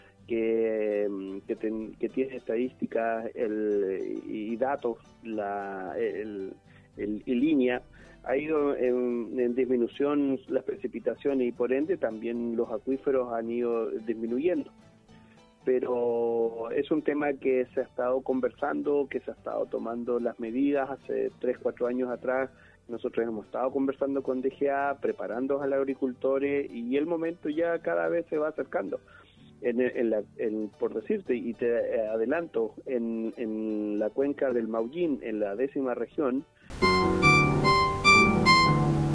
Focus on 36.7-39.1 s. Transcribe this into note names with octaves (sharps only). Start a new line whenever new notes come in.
F#2 F#3 C6
E2 E3
D2 D3 D6
C3
F#3
G2 G3 C6
G2 G3 D6
A2 A3
F#3
G2 G3
E2 E3
E2 E3 C6
D2 D3
E2 E3